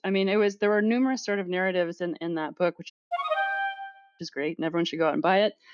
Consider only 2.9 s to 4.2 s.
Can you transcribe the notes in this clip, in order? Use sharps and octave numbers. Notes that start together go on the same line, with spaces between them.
F5
C#6
D#6
D#5
G5